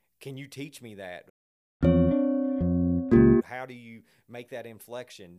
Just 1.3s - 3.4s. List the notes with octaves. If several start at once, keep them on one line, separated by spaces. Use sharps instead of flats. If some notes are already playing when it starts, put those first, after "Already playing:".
E2 F3 C4 C#5
D4
F2
C#2 A#2 A#3 F4 G4